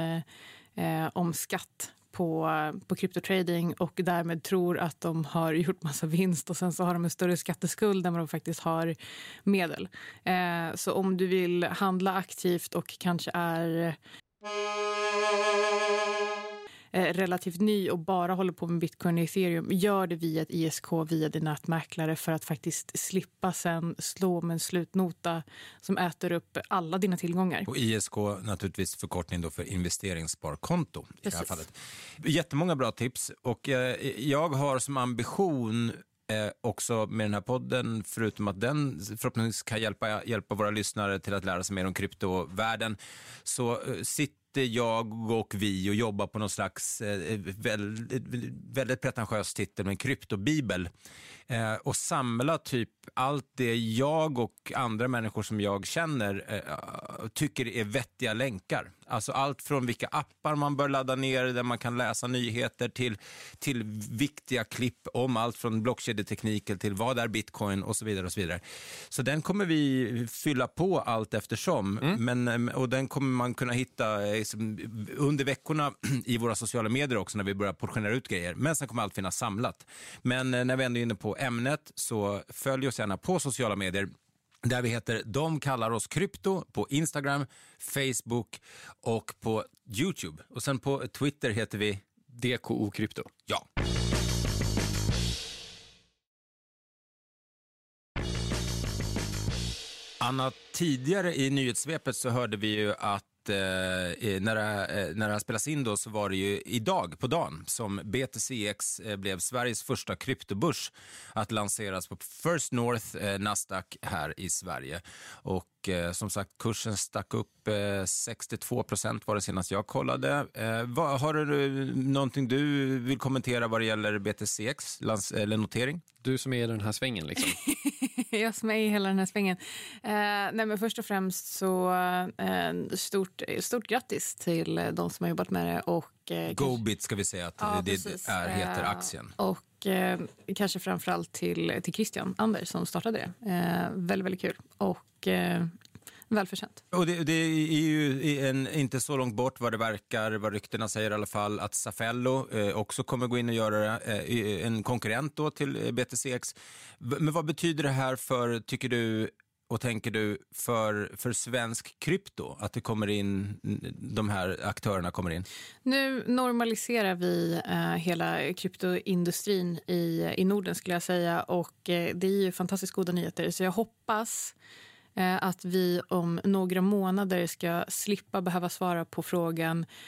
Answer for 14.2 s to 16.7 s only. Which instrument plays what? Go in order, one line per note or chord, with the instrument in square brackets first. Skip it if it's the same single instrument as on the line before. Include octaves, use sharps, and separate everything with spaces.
[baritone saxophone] G#3 [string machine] G#4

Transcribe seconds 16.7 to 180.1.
relativt ny och bara håller på med bitcoin och ethereum, gör det via ett ISK, via din nätmäklare för att faktiskt slippa sen slå med en slutnota som äter upp alla dina tillgångar. Och ISK naturligtvis förkortning då för investeringssparkonto i det här Precis. fallet. Jättemånga bra tips och eh, jag har som ambition eh, också med den här podden, förutom att den förhoppningsvis kan hjälpa, hjälpa våra lyssnare till att lära sig mer om kryptovärlden, så eh, sitter jag och vi och jobbar på någon slags eh, väldigt, väldigt pretentiös titel med en kryptobibel eh, och samla typ allt det jag och andra människor som jag känner eh, tycker är vettiga länkar. Alltså allt från vilka appar man bör ladda ner där man kan läsa nyheter till, till viktiga klipp om allt från blockkedjetekniker till vad är bitcoin och så vidare. och Så vidare. Så den kommer vi fylla på allt eftersom. Men, eh, och den kommer man kunna hitta eh, som- under veckorna i våra sociala medier också när vi börjar portionera ut grejer. Men sen kommer allt finnas samlat. Men eh, när vi ändå är inne på ämnet så följ oss gärna på sociala medier där vi heter De kallar oss krypto på Instagram, Facebook och på YouTube. Och sen på Twitter heter vi DKO Krypto. Ja. Anna, tidigare i nyhetssvepet så hörde vi ju att eh, när, det, eh, när det här spelas in då så var det ju idag på dagen som BTCX eh, blev Sveriges första kryptobörs att lanseras på First North eh, Nasdaq här i Sverige. Och eh, som sagt, kursen stack upp eh, 62 procent var det senast jag kollade. Har du någonting du vill kommentera vad det gäller BTCX lans- eller notering? Du som är i den här svängen liksom. jag som är i hela den här svängen. Eh, nej, men först och främst så eh, stort, stort grattis till de som har jobbat med det. Och, eh, Gobit ska vi säga att Ja, det är, heter Eh, aktien. Och eh, kanske framförallt till, till Christian Anders som startade det. Eh, väldigt, väldigt kul. Och eh, välförtjänt. Och det, det är ju en, inte så långt bort vad det verkar, vad ryktena säger i alla fall, att Safello eh, också kommer gå in och göra eh, en konkurrent då till eh, BTCX. Men vad betyder det här för, tycker du, och tänker du, för, för svensk krypto? Att det kommer in, de här aktörerna kommer in? Nu normaliserar vi eh, hela kryptoindustrin i, i Norden skulle jag säga. Och eh, det är ju fantastiskt goda nyheter. Så jag hoppas att vi om några månader ska slippa behöva svara på frågan